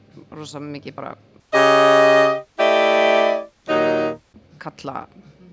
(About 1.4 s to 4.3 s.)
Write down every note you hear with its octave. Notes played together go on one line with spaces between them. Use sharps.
C#3 G4 D#5
A3 E4 G4 D5 D#5
D#2 A#2 F#3 D#4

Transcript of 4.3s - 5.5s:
kalla